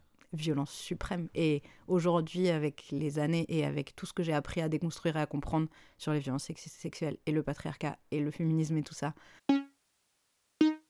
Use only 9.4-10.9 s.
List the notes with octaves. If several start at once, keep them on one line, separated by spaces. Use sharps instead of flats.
C#4
D#4